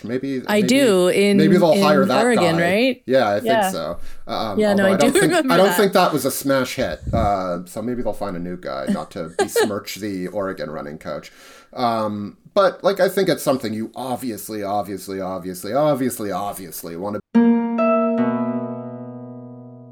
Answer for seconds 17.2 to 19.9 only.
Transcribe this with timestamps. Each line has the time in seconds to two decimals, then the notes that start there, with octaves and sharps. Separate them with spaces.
17.35 A#3
17.78 E5
18.18 B2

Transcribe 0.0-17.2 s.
Maybe I maybe- do, in- maybe they'll in hire that Oregon, guy. right? Yeah, I think Yeah. so. Um, Yeah, no, although I do don't think, remember I don't that. think that was a smash hit. Uh, so maybe they'll find a new guy, not to besmirch the Oregon running coach. Um, but like, I think it's something you obviously, obviously, obviously, obviously, obviously want to